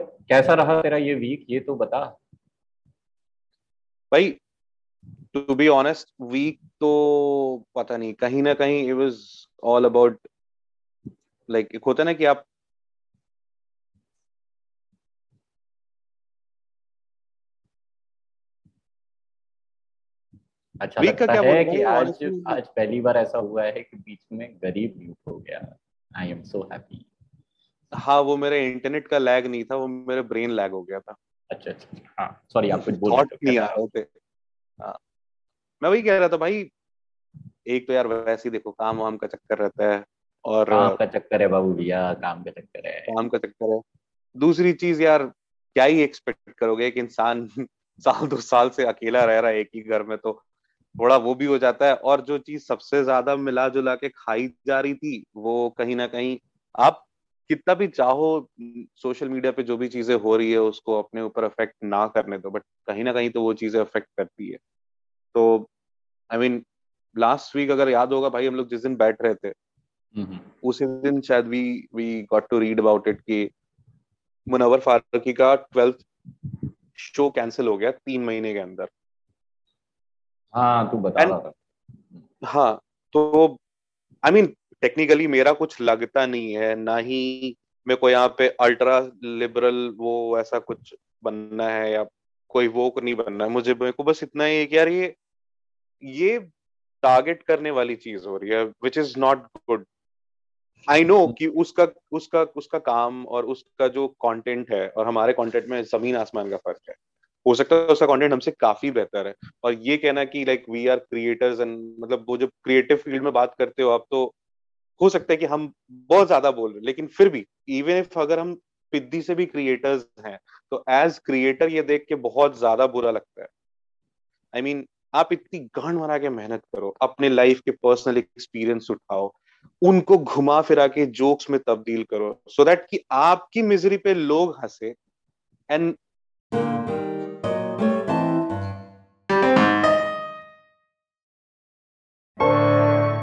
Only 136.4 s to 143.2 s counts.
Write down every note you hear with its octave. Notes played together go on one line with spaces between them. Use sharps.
A#2 D3 A#3
D#3 G3
A#2 F#3 D#5
G3 A3 C#5
E3 C4 D#5 A5
G2
G3
C4
G#2
D#5
A2 D3 D4 A#4 C5 A5 C#6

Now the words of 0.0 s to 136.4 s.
कैसा रहा तेरा ये वीक ये तो बता। भाई टू बी ऑनेस्ट वीक तो पता नहीं कहीं ना कहीं it was all about like एक होता ना कि आप अच्छा वीक लगता का क्या है कि आज आज पहली बार ऐसा हुआ है कि बीच में गरीब म्यूट हो गया। आई एम सो हैप्पी हाँ वो मेरे इंटरनेट का लैग नहीं था वो मेरे ब्रेन लैग हो गया था। अच्छा अच्छा हाँ सॉरी आप कुछ बोल नहीं आ रहे हाँ। मैं वही कह रहा था भाई एक तो यार वैसे ही देखो काम वाम का चक्कर रहता है और काम का चक्कर है बाबू भैया काम का चक्कर है। काम का चक्कर है। दूसरी चीज़ यार क्या ही एक्सपेक्ट करोगे एक इंसान साल दो साल से अकेला रह रहा है एक ही घर में तो थोड़ा वो भी हो जाता है। और जो चीज़ सबसे ज़्यादा मिला जुला के खाई जा रही थी वो कहीं ना कहीं आप कितना भी चाहो सोशल मीडिया पे जो भी चीज़ें हो रही है उसको अपने ऊपर अफेक्ट ना करने दो बट कहीं ना कहीं तो वो चीज़ें अफेक्ट करती है। तो आई मीन लास्ट वीक अगर याद होगा भाई हम लोग जिस दिन बैठ रहे थे। उसी दिन शायद we we got to read about it कि मुनवर फारूकी का ट्वेल्थ शो कैंसिल हो गया तीन महीने के अंदर। हाँ तू बता था। हाँ तो आई I मीन टेक्निकली मेरा कुछ लगता नहीं है, ना ही मेरे को यहाँ पे अल्ट्रा लिबरल वो ऐसा कुछ बनना है या कोई वो नहीं बनना है। मुझे, मेरे को बस इतना ही है कि यार ये ये टारगेट करने वाली चीज़ हो रही है which is not good I know कि उसका उसका उसका काम और उसका जो कंटेंट है और हमारे कंटेंट में ज़मीन आसमान का फ़र्क है। हो सकता है उसका कंटेंट हमसे काफ़ी बेहतर है। और ये कहना कि like we are creators and मतलब वो जब क्रिएटिव फ़ील्ड में बात करते हो आप तो हो सकता है कि हम बहुत ज़्यादा बोल रहे हैं लेकिन फिर भी इवन इफ़ अगर हम पिद्दी से भी क्रिएटर्स हैं तो एज क्रिएटर ये देख के बहुत ज़्यादा बुरा लगता है। आई I मीन mean, आप इतनी गांड मरा के मेहनत करो अपने लाइफ के पर्सनल एक्सपीरियंस उठाओ उनको घुमा फिरा के जोक्स में तब्दील करो सो so दैट कि आपकी मिजरी पे लोग हंसे एंड